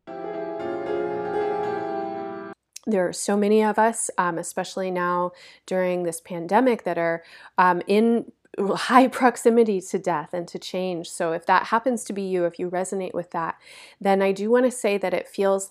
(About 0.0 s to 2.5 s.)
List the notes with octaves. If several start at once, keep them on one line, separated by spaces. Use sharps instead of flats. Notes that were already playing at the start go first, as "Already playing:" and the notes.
F3 E4 G4
G#4
F3 E4 G4
A#2 C#4 F4
F3 F4 G#4
A#2
G4
G#4
F3 E4 G4
A#2 E4 G4
G3
G3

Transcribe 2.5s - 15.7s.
there are so many of us, um, especially now during this pandemic, that are um, in high proximity to death and to change. So, if that happens to be you, if you resonate with that, then I do want to say that it feels